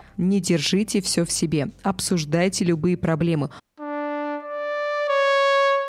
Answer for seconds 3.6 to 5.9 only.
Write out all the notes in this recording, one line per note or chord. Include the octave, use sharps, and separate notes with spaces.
D4
D5
C#5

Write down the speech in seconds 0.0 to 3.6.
Не держите все в себе. Обсуждайте любые проблемы.